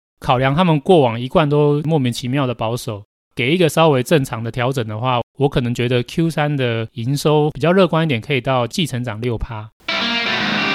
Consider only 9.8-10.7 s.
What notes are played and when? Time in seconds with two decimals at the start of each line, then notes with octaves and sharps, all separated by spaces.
9.89 G3 E4
10.01 A#3
10.26 B2 A3
10.40 D#2 G#2
10.57 C#3 G4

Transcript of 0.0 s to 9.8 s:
考量他们过往一贯都莫名其妙的保守，给一个稍微正常的调整的话，我可能觉得 Q 三的营收比较乐观一点，可以到季成长六趴。